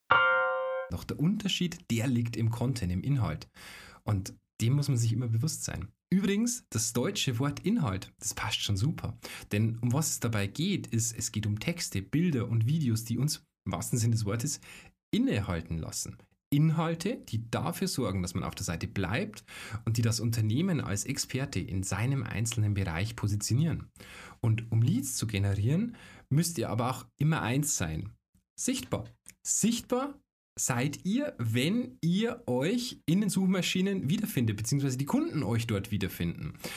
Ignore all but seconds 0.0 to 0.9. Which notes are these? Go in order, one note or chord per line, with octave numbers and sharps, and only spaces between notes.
C5 F#5 A#5 D6 F6